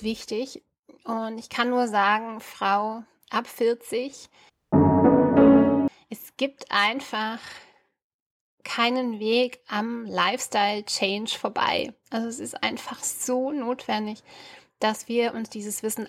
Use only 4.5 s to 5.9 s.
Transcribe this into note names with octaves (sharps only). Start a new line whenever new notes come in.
G#1 F#2 D3
B3 D4
A3 C#4